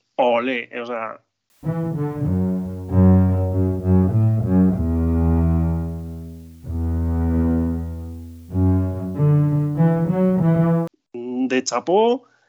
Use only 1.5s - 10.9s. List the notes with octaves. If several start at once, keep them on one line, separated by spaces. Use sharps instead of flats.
E3
D3
F#2
F#2
F#2
F#2
A2
F#2
E2
E2
F#2
D3
E3
F#3
E3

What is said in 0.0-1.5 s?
ole, o sea,